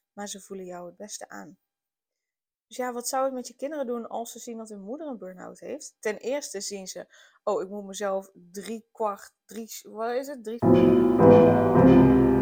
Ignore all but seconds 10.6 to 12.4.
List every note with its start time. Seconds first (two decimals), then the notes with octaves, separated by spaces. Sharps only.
10.62 B1 A2 F3
11.19 A1 G#2 E3 G3 B3
11.75 C#2 C3 F3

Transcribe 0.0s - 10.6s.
maar ze voelen jou het beste aan. Dus ja, wat zou het met je kinderen doen als ze zien dat hun moeder een burn-out heeft? Ten eerste zien ze, oh, ik moet mezelf drie kwart, drie, wat is het, drie